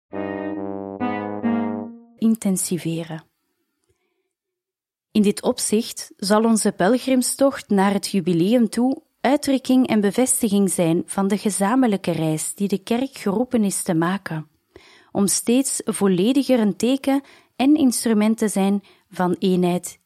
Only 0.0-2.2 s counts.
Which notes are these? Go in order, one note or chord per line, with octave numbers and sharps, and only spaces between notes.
G2 D#4
G2
G#2 B3
G#2 A#3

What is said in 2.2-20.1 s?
intensiveren. In dit opzicht zal onze pelgrimstocht naar het jubileum toe uitdrukking en bevestiging zijn van de gezamenlijke reis die de kerk geroepen is te maken, om steeds vollediger een teken en instrument te zijn van eenheid